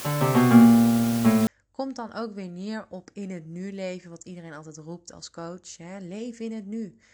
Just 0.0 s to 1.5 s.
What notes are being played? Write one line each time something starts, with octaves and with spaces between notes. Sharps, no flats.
D3
C3
B2
A#2
A2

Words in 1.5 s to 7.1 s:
komt dan ook weer neer op in het nu leven, wat iedereen altijd roept als coach. Hè? Leef in het nu.